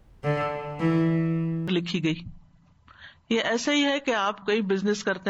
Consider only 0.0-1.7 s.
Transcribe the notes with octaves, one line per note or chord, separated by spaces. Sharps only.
D3
E3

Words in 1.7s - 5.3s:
لکھی گئی۔ یہ ایسا ہی ہے کہ آپ کہیں بزنس کرتے